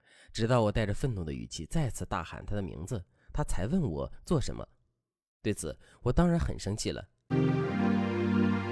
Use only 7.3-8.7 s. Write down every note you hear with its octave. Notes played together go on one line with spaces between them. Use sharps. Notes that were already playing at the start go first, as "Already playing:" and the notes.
Already playing: F2 C3 D#3 G4
G2 G3 A#3 F4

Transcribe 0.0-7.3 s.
直到我带着愤怒的语气再次大喊他的名字，他才问我做什么。对此，我当然很生气了，